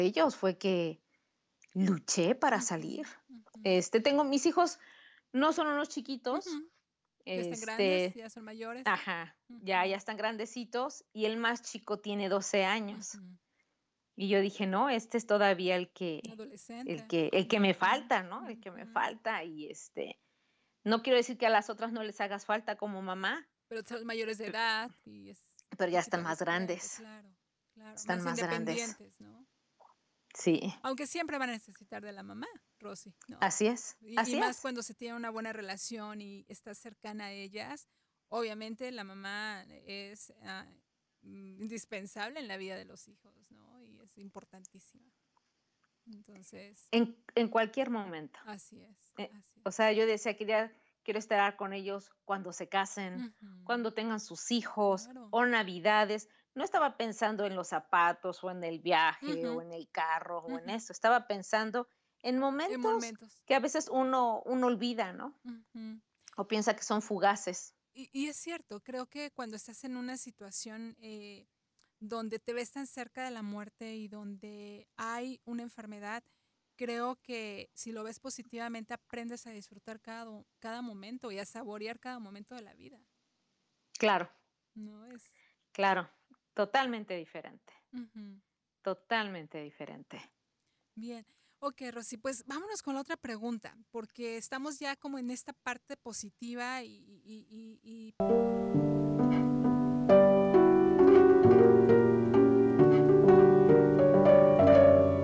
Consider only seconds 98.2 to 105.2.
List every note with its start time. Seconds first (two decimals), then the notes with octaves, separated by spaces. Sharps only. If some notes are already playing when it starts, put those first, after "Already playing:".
Already playing: G3 E5
98.29 A#3
98.74 D3
99.19 B3
99.64 B3
100.09 G3 D5
100.54 E4 F#4
100.99 C#4 F#4
101.07 G4
101.15 F#4
101.29 G4
101.43 A#2 F#4
101.51 G4
101.59 A#4
101.89 A#2 A#4
102.34 C#4 G4
102.79 D3 F#4
103.09 G4
103.24 G3 F#4
103.39 G4
103.69 D3 A#4
103.99 C#5
104.14 G3
104.25 D5
104.29 C#5
104.59 F#2 E5
104.67 D5
104.75 C#5
104.83 D5